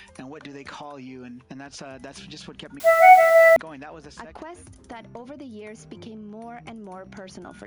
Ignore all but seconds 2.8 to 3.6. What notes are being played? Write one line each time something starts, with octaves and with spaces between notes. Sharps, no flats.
E5
F#5
E5
E5